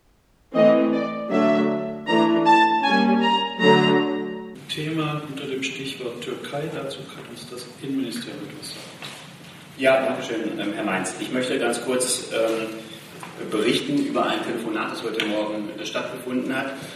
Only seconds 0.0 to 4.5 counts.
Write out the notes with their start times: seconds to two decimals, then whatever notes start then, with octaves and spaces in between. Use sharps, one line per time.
0.54 E3 A3 C4 D#5
0.92 D5
1.30 D3 F#3 A3 D4 E5
2.07 E3 A3 D4 A#5
2.46 A5
2.84 G3 A#3 C#4 G#5
3.23 A#5
3.60 D3 F#3 A3 A#5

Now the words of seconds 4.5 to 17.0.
Thema unter dem Stichwort Türkei. Dazu kann uns das Innenministerium etwas sagen. Ja, danke schön, ähm, Herr Mainz. Ich möchte ganz kurz ähm, berichten über ein Telefonat, das heute Morgen stattgefunden hat.